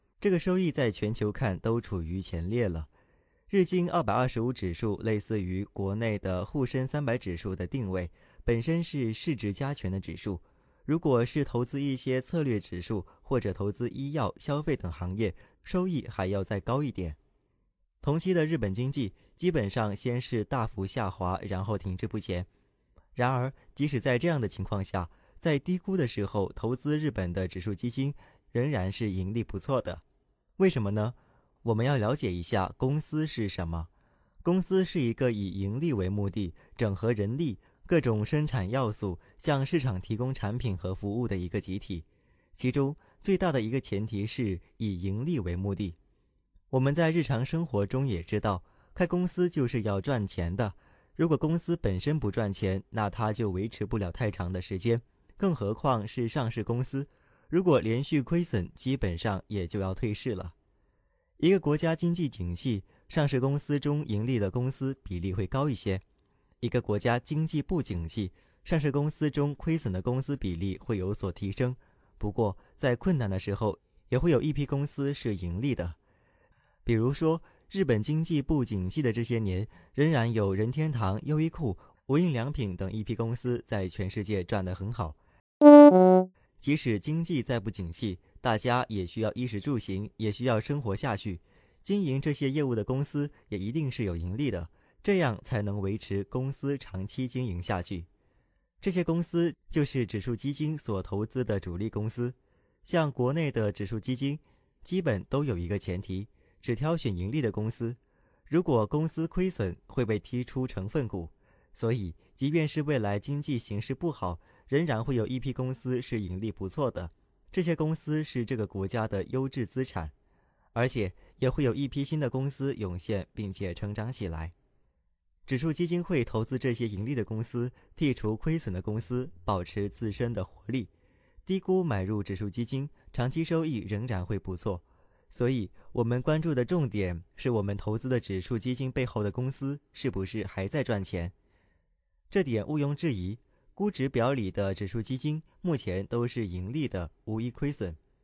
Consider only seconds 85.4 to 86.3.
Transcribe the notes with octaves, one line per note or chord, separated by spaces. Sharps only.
D4
F#3